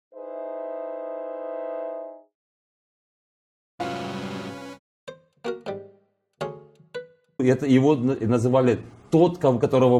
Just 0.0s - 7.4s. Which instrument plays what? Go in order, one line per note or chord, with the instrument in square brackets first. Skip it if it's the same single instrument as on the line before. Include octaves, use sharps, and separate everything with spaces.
[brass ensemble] D#4 E4 G#4 B4 C5 E5
[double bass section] F1 C3 G3 [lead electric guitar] G#2 F#3 [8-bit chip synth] C#4 B4 [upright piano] F4
[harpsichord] C5
A#3 F#4 A#4
G#2 G3
D2 G#4 C#5 F5 C6
B4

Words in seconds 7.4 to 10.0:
и это его называли тот, которого